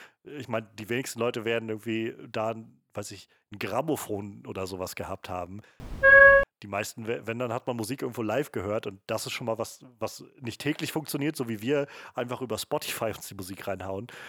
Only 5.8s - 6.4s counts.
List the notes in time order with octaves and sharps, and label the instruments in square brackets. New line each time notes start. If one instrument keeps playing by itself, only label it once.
[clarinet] C#5